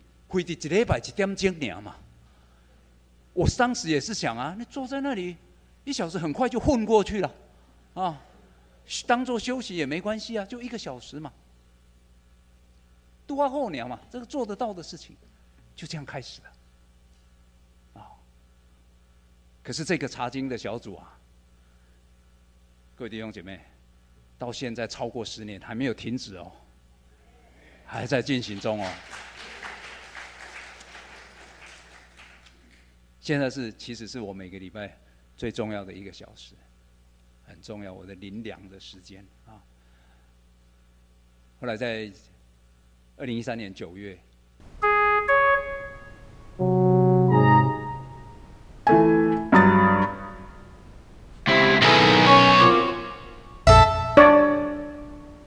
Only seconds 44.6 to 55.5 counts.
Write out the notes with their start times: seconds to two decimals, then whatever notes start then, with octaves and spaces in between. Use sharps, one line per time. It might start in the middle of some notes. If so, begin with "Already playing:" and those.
44.83 G#4
45.28 C#5
46.60 C3 F#3
47.30 G#2 G#4 A#5
48.87 E3 A3 G#5
49.52 G2 F#3 D#6 A6
51.47 C#2 C4 E4 G4 E5
51.82 B1 D#3 E4 G#4 A4 B4
52.26 C#4 A#4 C#5 G#5
52.58 C4 F4 F#4 A#4 D6
53.67 A#1 F2 A4 E5
54.17 D4 C#5 D5